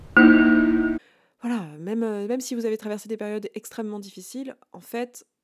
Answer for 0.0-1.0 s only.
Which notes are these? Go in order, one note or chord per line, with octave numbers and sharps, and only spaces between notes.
A#3 D#4 E4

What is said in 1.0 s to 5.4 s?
Voilà, même, euh, même si vous avez traversé des périodes extrêmement difficiles, en fait,